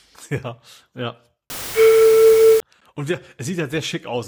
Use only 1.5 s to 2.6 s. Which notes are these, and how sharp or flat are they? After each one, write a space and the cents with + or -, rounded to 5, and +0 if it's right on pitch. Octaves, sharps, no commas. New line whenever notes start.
A4 +20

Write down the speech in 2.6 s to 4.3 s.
Und wir, es sieht ja sehr schick aus.